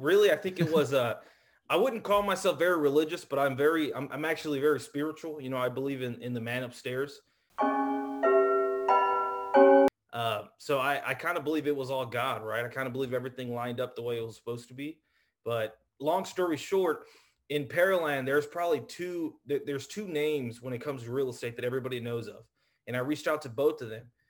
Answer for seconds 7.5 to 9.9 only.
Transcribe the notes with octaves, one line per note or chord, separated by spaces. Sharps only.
C#4 G#4 D#5 G#5 C#6
G4 B4 E5
B4 D#5 G5 B5
C#4 G4 C#5 G#5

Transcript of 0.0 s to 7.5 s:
Really, I think it was uh I wouldn't call myself very religious, but I'm very I'm, I'm actually very spiritual. You know, I believe in in the man upstairs.